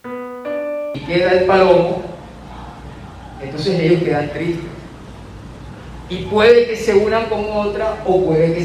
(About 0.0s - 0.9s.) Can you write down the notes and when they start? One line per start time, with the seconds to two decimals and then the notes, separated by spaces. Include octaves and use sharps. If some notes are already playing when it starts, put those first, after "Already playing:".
0.04 B3
0.45 D4